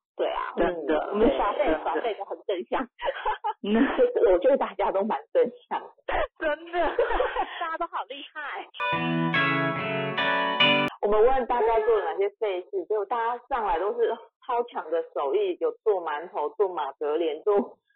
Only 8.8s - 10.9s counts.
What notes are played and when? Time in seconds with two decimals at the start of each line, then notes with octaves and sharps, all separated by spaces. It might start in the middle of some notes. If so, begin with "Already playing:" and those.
Already playing: B4 D5
8.93 E3 B3
9.34 C#3 E3 A3 C#4 C#5 E5
9.76 C#3 F#3 A3
10.18 F#3 A3 C#4 B4 D5
10.60 D3 G3 B3 B4 D5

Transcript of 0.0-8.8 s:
对啊，真的，我们耍废耍废的很正向。我觉得大家都蛮正向，真的，大家都好厉害。